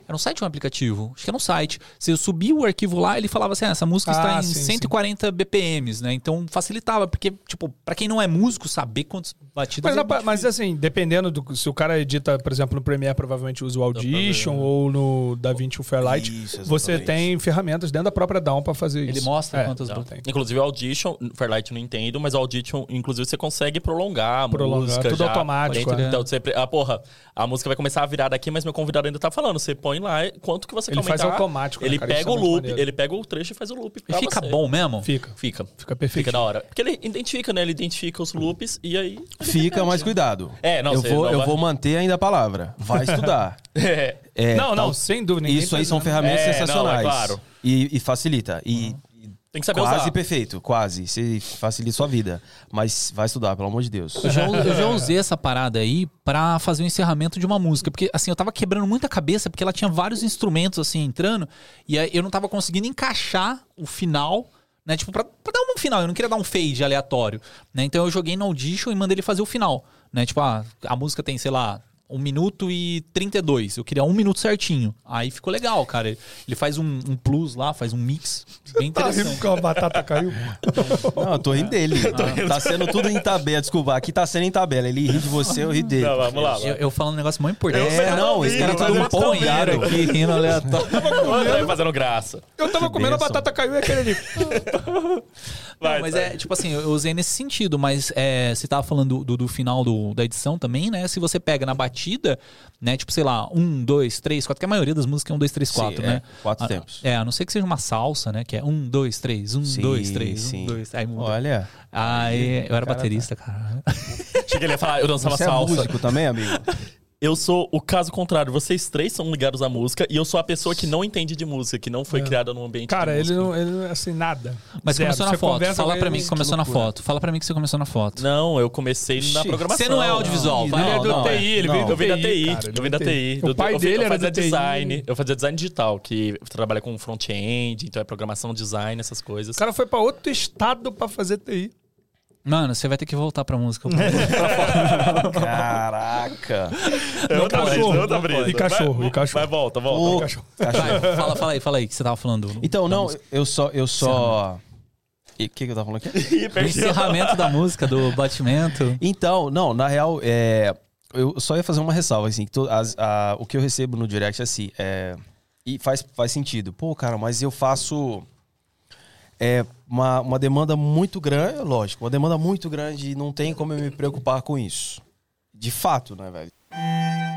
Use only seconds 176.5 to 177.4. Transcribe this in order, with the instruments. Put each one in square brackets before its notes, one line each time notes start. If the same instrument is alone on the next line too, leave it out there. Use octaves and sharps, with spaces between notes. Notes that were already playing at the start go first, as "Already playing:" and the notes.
[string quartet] E3 G5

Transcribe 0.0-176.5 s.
era um site ou um aplicativo? Acho que era um site. Você subia o arquivo lá, ele falava assim: ah, essa música Ah, está em sim, 140 BPMs, né? Então facilitava, porque, tipo, pra quem não é músico, saber quantas batidas Mas, é muito mas assim, dependendo do. Se o cara edita, por exemplo, no Premiere, provavelmente usa o Audition ou no DaVinci o Fairlight, Isso, você tem ferramentas dentro da própria DAW pra fazer isso. Ele mostra É, quantas então, tem. Inclusive o Audition, Fairlight não entendo, mas o Audition, inclusive, você consegue prolongar a Prolongar, música. tudo já. automático, Então, é. então, você, ah, porra, a música vai começar a virar daqui, mas meu convidado ainda tá falando. Você põe lá quanto que você Ele quer faz aumentar. automático, né, Ele cara? Isso pega é o loop, maneiro. ele pega o trecho e faz o loop. E fica você. bom mesmo? Fica. Fica. Fica perfeito. Fica da hora. Porque ele identifica, né? Ele identifica os loops e aí. Fica, mas cuidado. É, não, eu vou, não eu vai- vou manter ainda a palavra. Vai estudar. É. É, não, não, tal- sem dúvida. Isso tá aí são dizendo. ferramentas É, não, é sensacionais. claro. E, e facilita. E, e Tem que saber quase usar. perfeito, quase. Você facilita sua vida. Mas vai estudar, pelo amor de Deus. Eu já, eu já usei essa parada aí pra fazer o encerramento de uma música. Porque, assim, eu tava quebrando muita cabeça, porque ela tinha vários instrumentos, assim, entrando. E aí eu não tava conseguindo encaixar o final, né? Tipo, pra, pra dar um final. Eu não queria dar um fade aleatório, né? Então eu joguei no Audition e mandei ele fazer o final, né? Tipo, ah, a música tem, sei lá... 1 minuto e 32. Eu queria um minuto certinho. Aí ficou legal, cara. Ele faz um, um plus lá, faz um mix. Bem Tá rindo porque a batata caiu? Não, eu tô rindo dele. Tá sendo tudo em tabela. Desculpa, aqui tá sendo em tabela. Ele ri de você, eu ri dele. Não, vamos lá. Eu, eu falando um negócio muito importante. É, não, esse cara rindo, tá mas um rindo. aqui, rindo aleatório. O André fazendo graça. Eu tava comendo a batata caiu e aquele ali. Vai, Não, mas vai. é, tipo assim, eu eu usei nesse sentido, mas é, você tava falando do, do, do final do- da edição também, né? Se você pega na batida, né? Tipo, sei lá, um, dois, três, quatro, que a maioria das músicas é um, dois, três, Sim, quatro, é, né? quatro A- tempos. É, a não ser que seja uma salsa, né? Que é um, dois, três, um, Sim, dois, três, sim. um, dois. Aí muda. Olha, Aí eu era Cara, baterista, cara. Achei que ele ia falar, eu dançava você é salsa. músico também, amigo? Eu sou o caso contrário. Vocês três são ligados à música e eu sou a pessoa que não entende de música, que não foi criada num ambiente Cara, de ele não, ele não é assim, nada. Mas Zero. começou na Você foto. Fala pra mim que começou na foto. Fala pra mim que você começou na foto. Não, eu comecei na programação. Você não é audiovisual, vai. Ele é do Não, TI, é. ele Não. veio do Eu vim da TI, cara, ele eu veio vim da do TI. O Eu- pai eu, dele eu era fazia da TI. design, eu fazia design digital, que trabalha com front-end, então é programação, design, essas coisas. O cara foi pra outro estado pra fazer TI. Mano, você vai ter que voltar pra música. Caraca. É outra cachorro, brisa, é outra não brisa. E cachorro, Vai- e cachorro. Vai, volta, volta. Ô, cachorro. cachorro. Vai, fala, fala aí, fala aí, que você tava falando. Então, não, música. eu só. Eu só. E o que, que eu tava falando aqui? O encerramento da música, do batimento. Então, não, na real, é, eu só ia fazer uma ressalva, assim, que to- as- a- o que eu recebo no direct, assim, é, e faz, faz sentido. Pô, cara, mas eu faço é, uma, uma demanda muito grande, lógico, uma demanda muito grande e não tem como eu me preocupar com isso. De fato, né, velho?